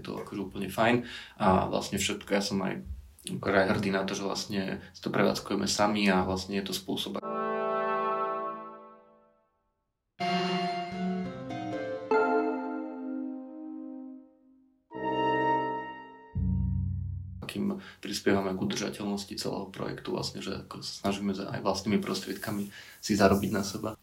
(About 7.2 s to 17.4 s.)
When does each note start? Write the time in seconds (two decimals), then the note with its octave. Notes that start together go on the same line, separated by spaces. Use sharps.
7.23 E3 G3 A3
10.20 F3 F#3 F5
10.92 F#3 A3
11.24 C3 C4
11.49 A#2 D#4 F5 F#5
11.71 D4 A4 C5 E5
12.11 C4 D#4 A4 F5
14.93 C2 D#4 A4 A#5
16.35 C2 F#2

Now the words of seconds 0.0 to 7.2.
je to akože úplne fajn. A vlastne všetko, ja som aj aj hrdý na to, že vlastne si to prevádzkujeme sami a vlastne je to spôsob,